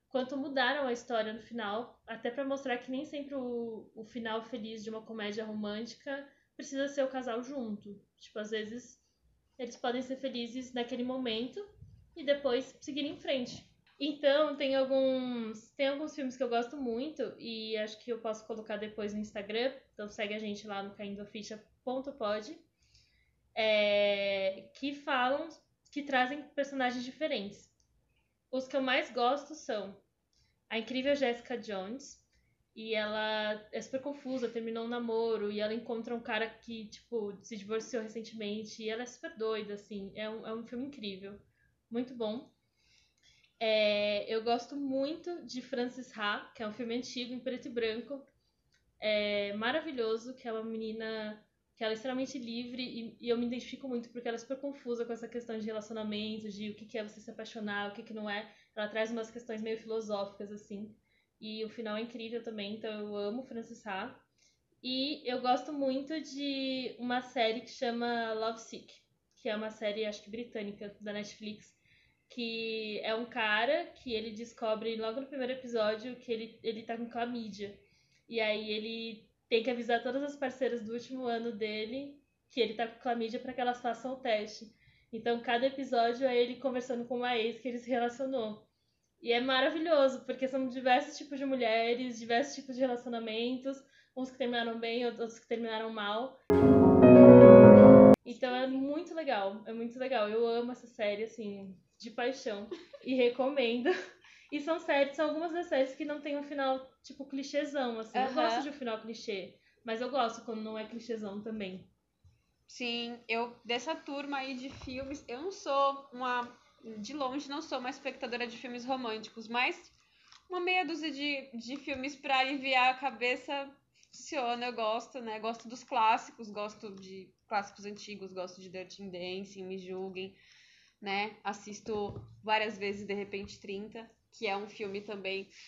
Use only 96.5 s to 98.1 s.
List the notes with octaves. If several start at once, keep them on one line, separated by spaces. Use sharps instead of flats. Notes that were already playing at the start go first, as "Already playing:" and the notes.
Already playing: F#2 G#4
G#1
F#3
B2 D#5
C#5
B1 B4
G#3 C#5
G#2
G#1